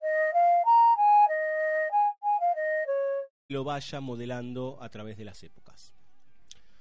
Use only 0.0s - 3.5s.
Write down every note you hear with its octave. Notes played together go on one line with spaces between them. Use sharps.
D#5
F5
A#5
G#5
D#5
G#5
G#5
F5
D#5
C#5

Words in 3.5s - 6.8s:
lo vaya modelando a través de las épocas